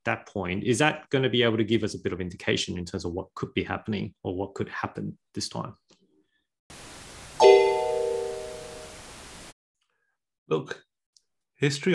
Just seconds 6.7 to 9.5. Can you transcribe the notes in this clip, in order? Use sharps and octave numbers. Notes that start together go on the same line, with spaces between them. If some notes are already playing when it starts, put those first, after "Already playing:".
G4 A#4 B4 D#5 F#5 A5